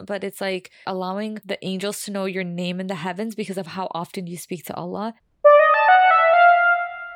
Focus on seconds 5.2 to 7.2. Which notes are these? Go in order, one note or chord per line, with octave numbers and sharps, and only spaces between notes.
D5
D#5
A5
F#5
E5
F5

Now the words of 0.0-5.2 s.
but it's like allowing the angels to know your name in the heavens because of how often you speak to Allah.